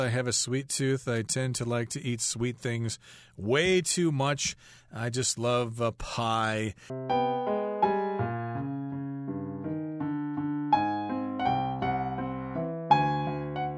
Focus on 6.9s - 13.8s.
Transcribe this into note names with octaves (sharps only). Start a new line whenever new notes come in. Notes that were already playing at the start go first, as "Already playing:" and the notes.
Already playing: C3
B3 G5
G#3
G3 G#5
A#2
C#3
C#3
G2
D#3
D3
D3
G#2 G#5
C4
F#5
C2 G5
C2 F#5
C4
E3
D2 G#5
D2
F#5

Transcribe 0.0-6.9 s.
I have a sweet tooth. I tend to like to eat sweet things way too much. I just love uh, pie